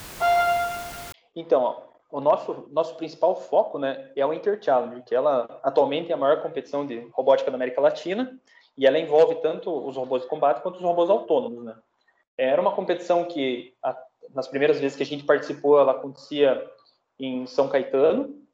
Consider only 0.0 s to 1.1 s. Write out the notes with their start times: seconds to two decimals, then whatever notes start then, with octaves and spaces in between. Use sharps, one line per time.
0.21 F5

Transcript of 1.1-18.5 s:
Então, o nosso, nosso principal foco né, é o Inter Challenge, que ela atualmente é a maior competição de robótica da América Latina e ela envolve tanto os robôs de combate quanto os robôs autônomos. Né? Era uma competição que, a, nas primeiras vezes que a gente participou, ela acontecia em São Caetano